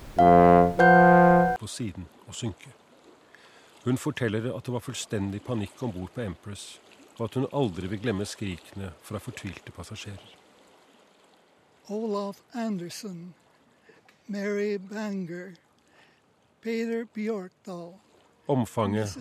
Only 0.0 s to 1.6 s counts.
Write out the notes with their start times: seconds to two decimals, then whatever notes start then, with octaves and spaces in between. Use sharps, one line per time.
0.19 F2 F5
0.79 F3 B4 F#5 G6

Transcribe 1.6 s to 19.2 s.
på siden og synke. Hun forteller at det var fullstendig panikk om bord på Empress, og at hun aldri vil glemme skrikene fra fortvilte passasjerer. Olaf Andersen, Mary Banger, Peter Bjørkdal. Omfanget